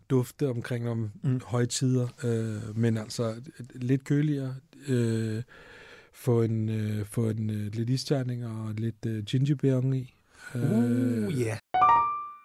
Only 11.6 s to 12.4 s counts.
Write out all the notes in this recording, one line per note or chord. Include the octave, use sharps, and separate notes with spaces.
F#5
D6
A#5
D6